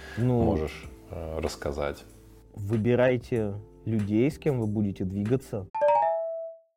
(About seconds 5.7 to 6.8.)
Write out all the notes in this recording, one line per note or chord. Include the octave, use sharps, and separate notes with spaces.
A5
D5
A#5
G#5
E5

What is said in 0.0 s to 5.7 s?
ну, можешь э, рассказать. Выбирайте людей, с кем вы будете двигаться.